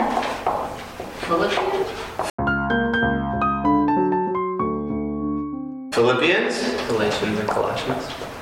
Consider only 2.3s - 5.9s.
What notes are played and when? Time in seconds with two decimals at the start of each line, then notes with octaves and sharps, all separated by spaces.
2.38 C#2
2.47 F6
2.70 A#3 G6
2.94 G6
3.02 C#2
3.33 C#2
3.42 D#6
3.64 D3 B5
3.88 A5
3.97 F#3
4.12 A5
4.27 F#3
4.35 C6
4.59 D2 C#6
4.90 D2
5.21 D3
5.53 C4